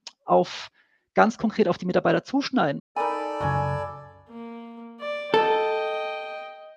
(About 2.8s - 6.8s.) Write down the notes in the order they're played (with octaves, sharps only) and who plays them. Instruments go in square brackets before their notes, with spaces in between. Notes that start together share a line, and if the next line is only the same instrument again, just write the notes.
[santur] D#4 G5 B5 [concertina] A4 D5 [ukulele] A#4 G#5
[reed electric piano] C2 F#2 C#3 [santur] D4 G#5 [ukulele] F#4 D#5
[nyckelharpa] A#3
D5
[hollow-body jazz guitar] A4 [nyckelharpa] D#5 G5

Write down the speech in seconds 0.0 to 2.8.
auf ganz konkret auf die Mitarbeiter zuschneiden.